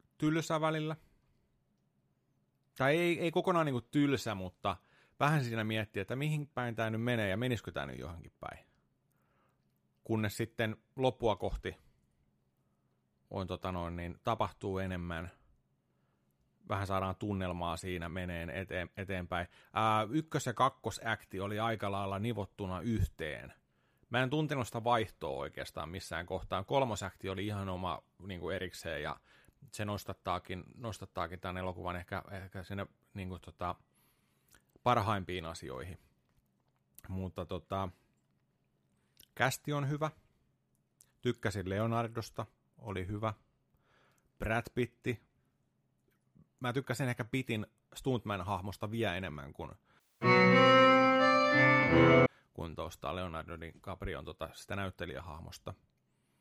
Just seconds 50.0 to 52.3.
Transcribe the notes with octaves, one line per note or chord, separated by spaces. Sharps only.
B2 F#3 F#4
C4
D5
C3 D4
E2 C3 E4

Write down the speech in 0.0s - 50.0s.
tylsä välillä. Tai ei, ei kokonaan niin kuin tylsä, mutta vähän siinä miettii, että mihin päin tämä nyt menee ja menisikö tämä nyt johonkin päin. Kunnes sitten loppua kohti on, tota noin, niin tapahtuu enemmän. Vähän saadaan tunnelmaa siinä meneen eteen, eteenpäin. Ää, ykkös- ja kakkosakti oli aika lailla nivottuna yhteen. Mä en tuntenut sitä vaihtoa oikeastaan missään kohtaan. Kolmosakti oli ihan oma niin kuin erikseen ja se nostattaakin, nostattaakin tämän elokuvan ehkä, ehkä sinne niin kuin, tota, parhaimpiin asioihin. Mutta tota, kästi on hyvä. Tykkäsin Leonardosta, oli hyvä. Brad Pitti. Mä tykkäsin ehkä Pittin Stuntman-hahmosta vielä enemmän kuin,